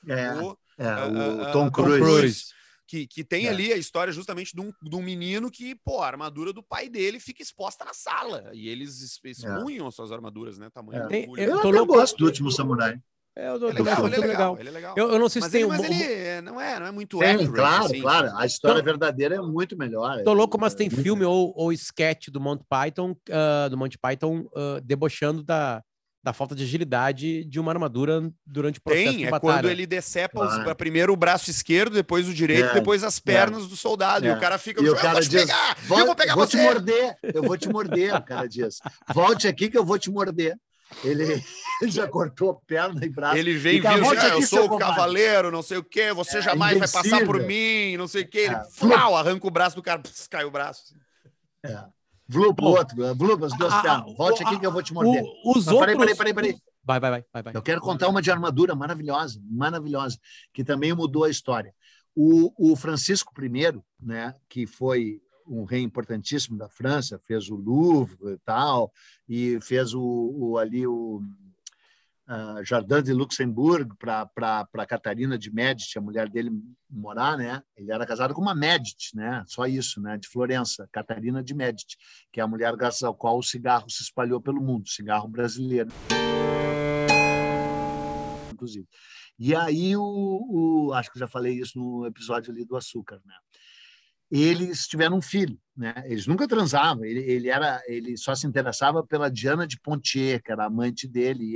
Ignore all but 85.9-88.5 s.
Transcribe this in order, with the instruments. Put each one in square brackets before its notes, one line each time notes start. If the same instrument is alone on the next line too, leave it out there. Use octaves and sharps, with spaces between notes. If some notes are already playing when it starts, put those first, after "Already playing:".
[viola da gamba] D3 [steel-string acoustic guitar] A#3 G4 A4
[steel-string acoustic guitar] D#2 G#2 G#5